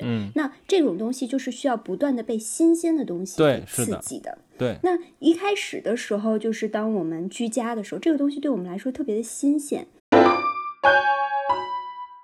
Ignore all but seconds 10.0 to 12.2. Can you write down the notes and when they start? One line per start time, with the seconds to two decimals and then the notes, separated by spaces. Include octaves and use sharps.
10.12 C4 D4 E4 F4 A4 B4
10.26 D6
10.84 C#5 G#5 G6
11.49 B5